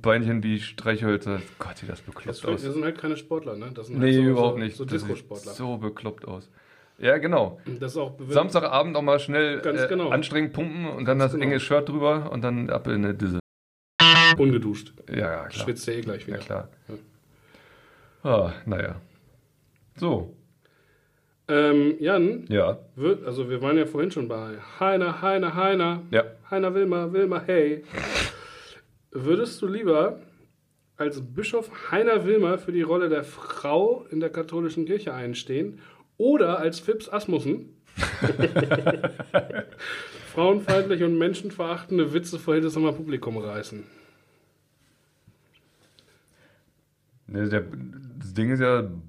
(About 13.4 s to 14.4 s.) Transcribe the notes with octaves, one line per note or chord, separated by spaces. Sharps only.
E3
E3